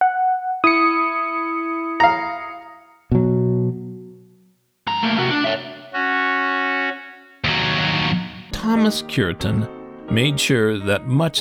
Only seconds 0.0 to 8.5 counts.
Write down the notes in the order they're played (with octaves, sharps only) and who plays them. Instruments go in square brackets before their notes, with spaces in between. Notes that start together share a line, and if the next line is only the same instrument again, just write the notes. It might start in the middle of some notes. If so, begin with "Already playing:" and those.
[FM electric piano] F#5
[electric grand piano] E4 [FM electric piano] D#6 C#7
[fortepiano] F5 A#5
[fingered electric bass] B2 F#3
[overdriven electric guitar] G#2 A#5
A3 A#3
C3 F#4
D4
C#5 E5
[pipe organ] C#4 F#4
[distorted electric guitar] D#2 F#3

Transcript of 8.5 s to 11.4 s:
Thomas Cureton made sure that much